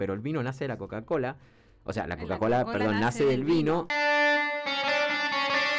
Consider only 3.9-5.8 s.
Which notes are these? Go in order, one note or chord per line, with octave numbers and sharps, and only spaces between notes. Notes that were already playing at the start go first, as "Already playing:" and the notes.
Already playing: D4
C#4
C#4
D4
D4
C#4
C#4
D4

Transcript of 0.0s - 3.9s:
Pero el vino nace de la Coca-Cola. O sea, la La Coca-Cola, perdón, nace del vino, vino.